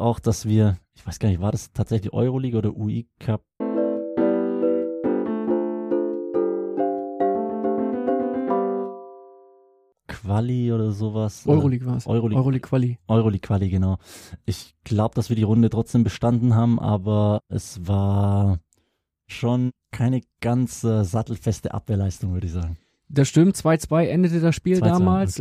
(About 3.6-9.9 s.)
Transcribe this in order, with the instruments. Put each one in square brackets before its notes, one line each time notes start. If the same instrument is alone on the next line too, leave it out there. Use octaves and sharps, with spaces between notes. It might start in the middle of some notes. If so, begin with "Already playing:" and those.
Already playing: [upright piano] A3 C4 [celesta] E4 B4 D5
[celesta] E4 B4 D5
[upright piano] G3 B3 [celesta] E4 B4 D5
[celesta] E4 B4 D5
[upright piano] G3 B3 [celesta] D4 F4 A4 C5
[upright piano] A3
[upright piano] A3 [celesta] D4 F4 A4 C5
[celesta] D4 F4 A4 C5
[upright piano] G3 [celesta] D4 F4 A4 C5
[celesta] D4 G4 C5 F5
[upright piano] G3 [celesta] D4 G4 C5 F5
[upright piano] A3
A3
[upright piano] A3 [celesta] D4 G4 C5 F5
[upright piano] A3 C4
B3
[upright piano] C4 [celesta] D4 G4 C5 F5
[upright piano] B3
C4
[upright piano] G3 B3 [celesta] G4 C5 F5 B5 D6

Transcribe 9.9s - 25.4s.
Quali oder sowas? Euroleague war es. Euroleague, Euroleague Quali. Euroleague Quali, genau. Ich glaube, dass wir die Runde trotzdem bestanden haben, aber es war schon keine ganz äh, sattelfeste Abwehrleistung, würde ich sagen. Das stimmt, 2-2 endete das Spiel 2 -2, damals.